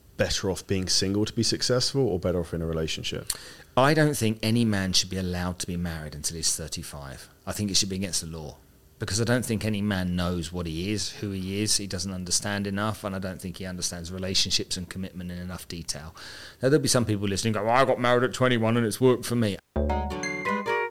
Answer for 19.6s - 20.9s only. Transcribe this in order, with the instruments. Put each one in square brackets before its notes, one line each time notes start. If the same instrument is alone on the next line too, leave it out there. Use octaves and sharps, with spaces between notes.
[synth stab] D2 [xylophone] C#5
[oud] G#3 [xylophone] D5 F#5 A#5
[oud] E2 D3 F#3
[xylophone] G#6 [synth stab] C7
[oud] G3 G#3 [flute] B4 [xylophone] C6 B6 D#7
[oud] F#4 G#4 D5 [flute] A#4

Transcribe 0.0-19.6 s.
better off being single to be successful or better off in a relationship? I don't think any man should be allowed to be married until he's 35. I think it should be against the law because I don't think any man knows what he is, who he is. He doesn't understand enough, and I don't think he understands relationships and commitment in enough detail. Now, there'll be some people listening go, well, I got married at 21 and it's worked for me.